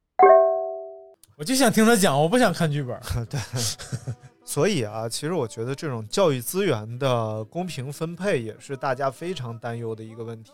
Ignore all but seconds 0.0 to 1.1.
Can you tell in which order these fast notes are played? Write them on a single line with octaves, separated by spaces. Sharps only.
F#5 G4 C#5 E5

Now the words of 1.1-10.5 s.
我就想听他讲，我不想看剧本。对，所以啊，其实我觉得这种教育资源的公平分配也是大家非常担忧的一个问题。